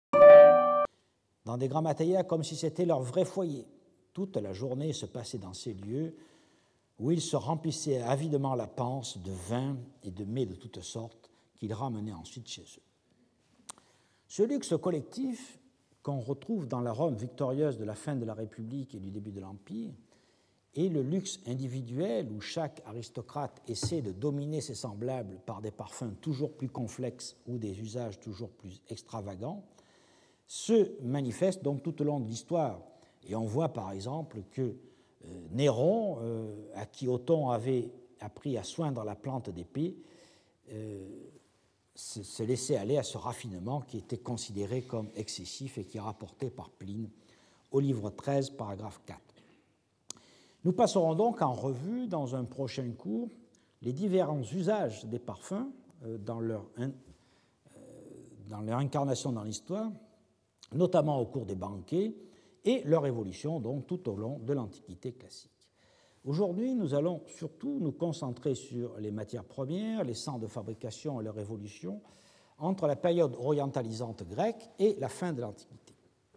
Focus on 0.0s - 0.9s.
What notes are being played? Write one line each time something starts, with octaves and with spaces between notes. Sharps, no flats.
D5
F#5
G5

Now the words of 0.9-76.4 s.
Dans des grammateia comme si c'était leur vrai foyer. Toute la journée se passait dans ces lieux où ils se remplissaient avidement la panse de vin et de mets de toutes sortes qu'ils ramenaient ensuite chez eux. Ce luxe collectif qu'on retrouve dans la Rome victorieuse de la fin de la République et du début de l'Empire et le luxe individuel où chaque aristocrate essaie de dominer ses semblables par des parfums toujours plus complexes ou des usages toujours plus extravagants, se manifeste donc tout au long de l'histoire. Et on voit par exemple que Néron, euh, à qui Othon avait appris à soindre la plante d'épée, euh, se laissait aller à ce raffinement qui était considéré comme excessif et qui est rapporté par Pline au livre 13, paragraphe 4. Nous passerons donc en revue dans un prochain cours les différents usages des parfums euh, dans leur, euh, dans leur incarnation dans l'histoire, notamment au cours des banquets, et leur évolution donc tout au long de l'Antiquité classique. Aujourd'hui, nous allons surtout nous concentrer sur les matières premières, les centres de fabrication et leur évolution entre la période orientalisante grecque et la fin de l'Antiquité.